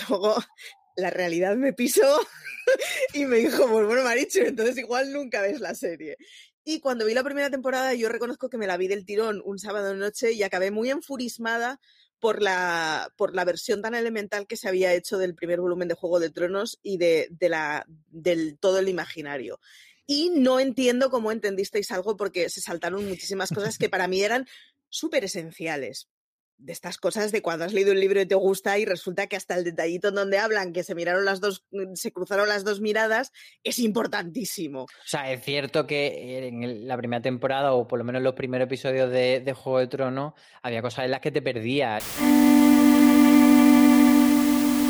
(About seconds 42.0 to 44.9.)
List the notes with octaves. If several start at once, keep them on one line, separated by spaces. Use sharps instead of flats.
B3 D4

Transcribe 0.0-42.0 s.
Luego la realidad me pisó y me dijo, pues bueno, Maricho, entonces igual nunca ves la serie. Y cuando vi la primera temporada, yo reconozco que me la vi del tirón un sábado noche y acabé muy enfurismada por la, por la versión tan elemental que se había hecho del primer volumen de Juego de Tronos y de, de la, del todo el imaginario. Y no entiendo cómo entendisteis algo porque se saltaron muchísimas cosas que para mí eran súper esenciales de estas cosas de cuando has leído un libro y te gusta y resulta que hasta el detallito en donde hablan que se miraron las dos, se cruzaron las dos miradas, es importantísimo. O sea, es cierto que en la primera temporada, o por lo menos en los primeros episodios de, de Juego de Tronos, había cosas en las que te perdía.